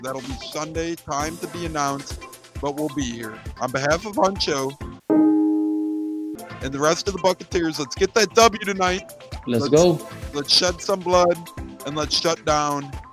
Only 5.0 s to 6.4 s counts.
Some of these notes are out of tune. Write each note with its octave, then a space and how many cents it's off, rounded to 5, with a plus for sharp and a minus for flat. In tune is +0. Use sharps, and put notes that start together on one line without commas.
D#4 +0 G#4 +0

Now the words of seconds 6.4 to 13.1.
and the rest of the Buccaneers, let's get that W tonight. Let's Let's- go. Let's shed some blood and let's shut down